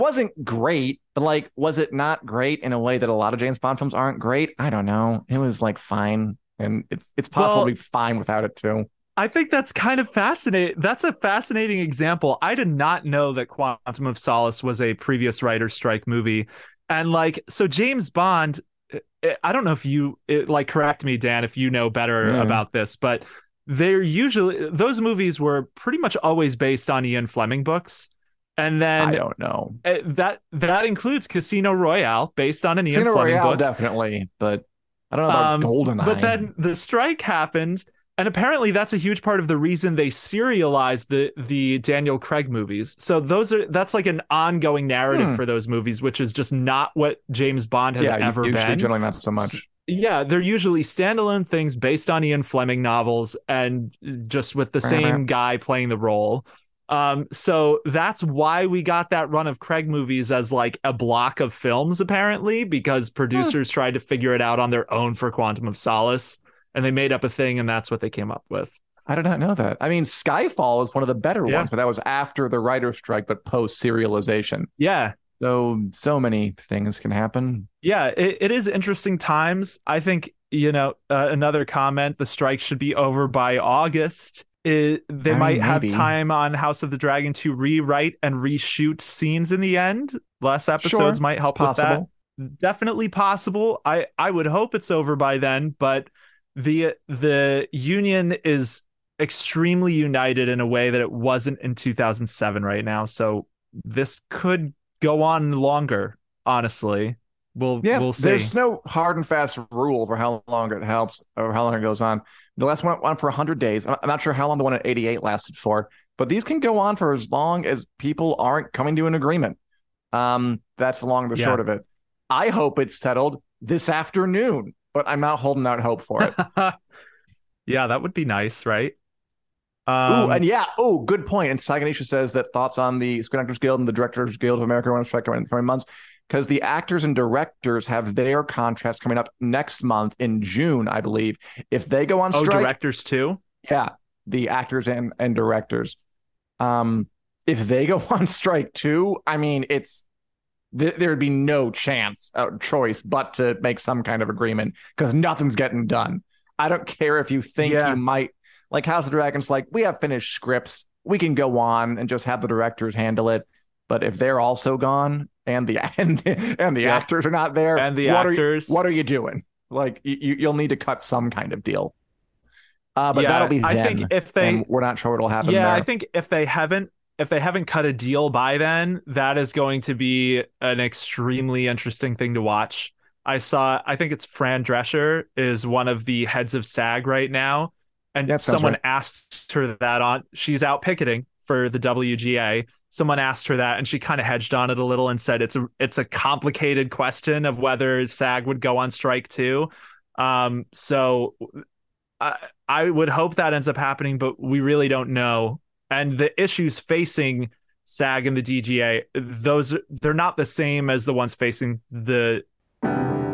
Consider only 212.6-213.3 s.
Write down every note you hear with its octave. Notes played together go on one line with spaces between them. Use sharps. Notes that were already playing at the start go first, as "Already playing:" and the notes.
E2 B2 D3 G3 B3 E4
C3
D3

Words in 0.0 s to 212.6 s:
wasn't great, but like was it not great in a way that a lot of James Bond films aren't great? I don't know. It was like fine, and it's it's possible Well- to be fine without it too. I think that's kind of fascinating. That's a fascinating example. I did not know that Quantum of Solace was a previous writer's strike movie. And like, so James Bond, eh, I don't know if you eh, like correct me, Dan, if you know better Yeah. about this, but they're usually those movies were pretty much always based on Ian Fleming books. And then I don't know. eh, that that includes Casino Royale, based on an Ian Fleming Royale book. definitely, but I don't know about Um, Goldeneye. But then the strike happened, and apparently that's a huge part of the reason they serialized the the Daniel Craig movies. So those are that's like an ongoing narrative Hmm. for those movies, which is just not what James Bond has yeah, ever been. generally not so much. Yeah, they're usually standalone things based on Ian Fleming novels and just with the same guy playing the role. Um, so that's why we got that run of Craig movies as like a block of films, apparently, because producers tried to figure it out on their own for Quantum of Solace and they made up a thing and that's what they came up with. I did not know that. I mean, Skyfall is one of the better Yeah. ones, but that was after the writer's strike, but post serialization. Yeah. So, so many things can happen. Yeah, it, it is interesting times. I think, you know, uh, another comment the strike should be over by August. It, they I might mean, have time on House of the Dragon to rewrite and reshoot scenes in the end. Less episodes Sure, might help with that. possible. Definitely possible. I I would hope it's over by then, but the the union is extremely united in a way that it wasn't in 2007 right now. So this could go on longer, honestly. We'll Yeah, we'll see. there's no hard and fast rule for how long it helps or how long it goes on. The last one went on for 100 days. I'm not sure how long the one at 88 lasted for, but these can go on for as long as people aren't coming to an agreement. Um, that's the long the Yeah. short of it. I hope it's settled this afternoon, but I'm not holding out hope for it. yeah, that would be nice, right? Ooh, Um, and yeah, oh, good point. And Saganisha says that thoughts on the Screen Actors Guild and the Directors Guild of America want to strike in the coming months because the actors and directors have their contracts coming up next month in June, I believe. If they go on oh, strike, directors too. yeah, the actors and and directors, um, if they go on strike too, I mean, it's th- there'd be no chance, uh, choice, but to make some kind of agreement because nothing's getting done. I don't care if you think Yeah. you might like House of Dragons. Like we have finished scripts, we can go on and just have the directors handle it. But if they're also gone and the and the, and the Yeah. actors are not there, And the what actors. are you, what are you doing? Like you, you- you'll need to cut some kind of deal. Uh, but Yeah, that'll be I think if they- and we're not sure what'll happen. yeah, there. I think if they haven't if they haven't cut a deal by then, that is going to be an extremely interesting thing to watch. I saw I think it's Fran Drescher is one of the heads of SAG right now. And sounds someone right. asked her that on she's out picketing for the WGA. Someone asked her that and she kind of hedged on it a little and said it's a it's a complicated question of whether SAG would go on strike too. Um so I I would hope that ends up happening, but we really don't know. And the issues facing SAG and the DGA, those they're not the same as the ones facing the